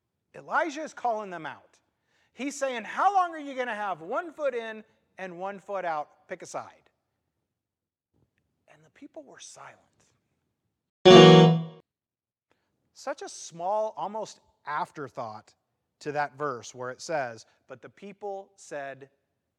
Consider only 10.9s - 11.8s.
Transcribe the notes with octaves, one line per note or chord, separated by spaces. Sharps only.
E3 F#3 A#3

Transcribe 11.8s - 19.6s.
Such a small, almost afterthought to that verse where it says, But the people said